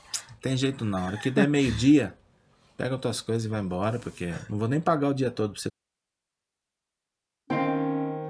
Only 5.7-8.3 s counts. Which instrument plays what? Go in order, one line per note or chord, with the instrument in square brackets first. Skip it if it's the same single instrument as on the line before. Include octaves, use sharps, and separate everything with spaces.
[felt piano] D#3 [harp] C4 [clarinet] C#4 [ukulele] D#5 F5 G5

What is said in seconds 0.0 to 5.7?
tem jeito não. A hora que der meio-dia, pega as tuas coisas e vai embora, porque não vou nem pagar o dia todo pra você.